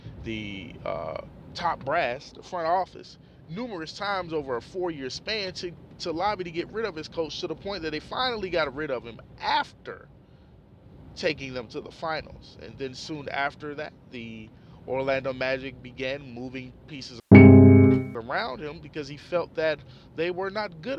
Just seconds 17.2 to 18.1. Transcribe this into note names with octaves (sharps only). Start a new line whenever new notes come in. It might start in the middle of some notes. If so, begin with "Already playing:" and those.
G2 C3 G#3 C#7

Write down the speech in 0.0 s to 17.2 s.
the uh, top brass, the front office, numerous times over a four-year span to to lobby to get rid of his coach to the point that they finally got rid of him after taking them to the finals. And then soon after that, the Orlando Magic began moving pieces